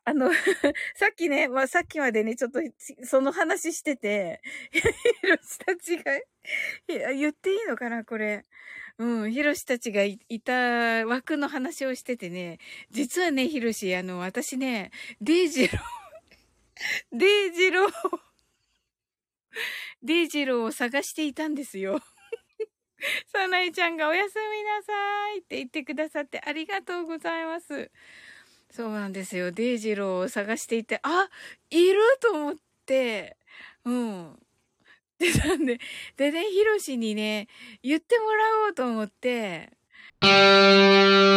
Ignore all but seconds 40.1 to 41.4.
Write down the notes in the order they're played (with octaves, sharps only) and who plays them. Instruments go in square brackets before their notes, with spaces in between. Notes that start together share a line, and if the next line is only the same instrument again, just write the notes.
[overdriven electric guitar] G3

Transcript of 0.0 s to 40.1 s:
あのさっきね、まあ、さっきまでね、ちょっと、その話してて、ひろしたちが、言っていいのかな、これ。うん、ひろしたちがいた枠の話をしててね、実はね、ひろし、あの、私ね、デイジロー、デイジロー、デイジローを探していたんですよ。さなえちゃんがおやすみなさいって言ってくださってありがとうございます。そうなんですよ。デイジローを探していて、あ、いると思って、うん。で、なんで、でね、ヒロシにね、言ってもらおうと思って、